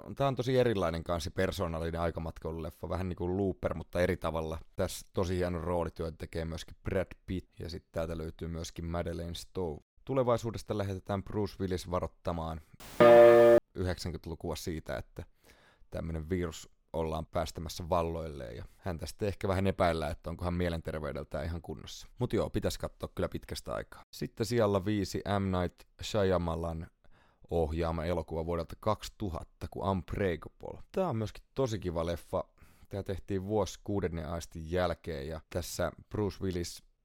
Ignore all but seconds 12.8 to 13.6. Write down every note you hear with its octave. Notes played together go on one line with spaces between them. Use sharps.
A#2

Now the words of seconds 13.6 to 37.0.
90-lukua siitä, että tämmöinen virus ollaan päästämässä valloilleen ja häntä sitten ehkä vähän epäillä, että onko hän mielenterveydeltään ihan kunnossa. Mutta joo, pitäisi katsoa kyllä pitkästä aikaa. Sitten siellä viisi M. Night Shyamalan ohjaama elokuva vuodelta 2000 kuin Unbreakable. Tämä on myöskin tosi kiva leffa. Tämä tehtiin vuosi kuudennen aistin jälkeen ja tässä Bruce Willis